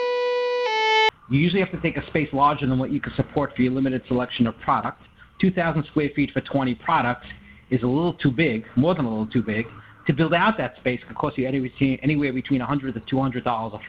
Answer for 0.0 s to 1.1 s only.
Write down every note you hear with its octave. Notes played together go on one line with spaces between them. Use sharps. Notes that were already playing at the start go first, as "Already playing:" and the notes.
Already playing: B4
A4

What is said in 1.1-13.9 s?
you usually have to take a space larger than what you can support for your limited selection of product. 2,000 square feet for 20 products is a little too big, more than a little too big. To build out that space could cost you anywhere between 100 to 200 dollars a